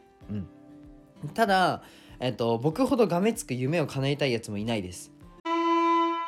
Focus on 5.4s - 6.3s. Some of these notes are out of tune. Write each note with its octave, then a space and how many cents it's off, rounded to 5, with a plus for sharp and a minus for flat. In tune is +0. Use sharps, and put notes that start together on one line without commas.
E4 +30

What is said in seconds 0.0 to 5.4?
うん。ただ、えっと、僕ほどがめつく夢を叶えたいやつもいないです。